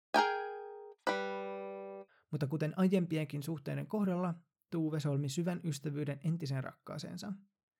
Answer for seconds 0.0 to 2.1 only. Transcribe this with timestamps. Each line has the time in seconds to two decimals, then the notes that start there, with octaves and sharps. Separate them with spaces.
0.14 G#4 A#4 G5 G#5
1.07 G3 B4